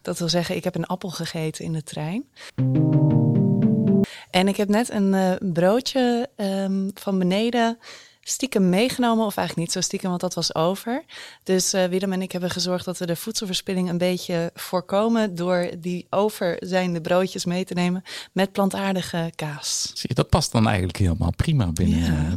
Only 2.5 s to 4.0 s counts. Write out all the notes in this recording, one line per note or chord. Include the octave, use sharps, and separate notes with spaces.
C3 C4
D#3 D#4
D3 D4
A#2 A#3
G3
A3
G3